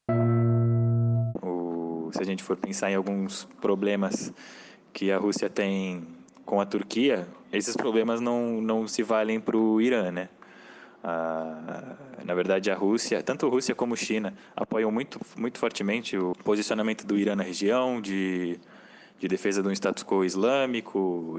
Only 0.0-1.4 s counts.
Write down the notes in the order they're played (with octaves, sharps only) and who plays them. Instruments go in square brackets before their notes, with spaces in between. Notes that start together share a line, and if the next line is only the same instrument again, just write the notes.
[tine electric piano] A#2 E5